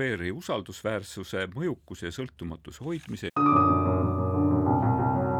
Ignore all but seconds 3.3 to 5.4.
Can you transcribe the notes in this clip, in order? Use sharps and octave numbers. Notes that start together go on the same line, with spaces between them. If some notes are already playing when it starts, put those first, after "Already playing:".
D3 D#6
D6
F#2 D#6
F#2
F#2
F#2
F#2
D3
F#2
C2
C2
C2
F#3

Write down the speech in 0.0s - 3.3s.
ERR-i usaldusväärsuse, mõjukuse ja sõltumatuse hoidmise